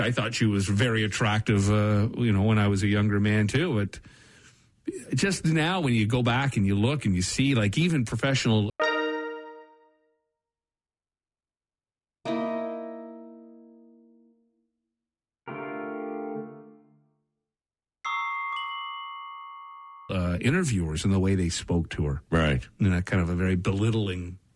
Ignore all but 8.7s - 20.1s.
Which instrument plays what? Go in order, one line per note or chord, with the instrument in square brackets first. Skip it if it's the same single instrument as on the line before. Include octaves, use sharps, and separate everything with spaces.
[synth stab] D#4 A#4 A#5
[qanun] A#3 D#4 E4 D#5
[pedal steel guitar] D3 A3 F4 G4 A#4
[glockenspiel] A#5 C#6 D#6 E6 C7
D6 F#7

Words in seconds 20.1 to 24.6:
uh, interviewers and the way they spoke to her Right. in a kind of a very belittling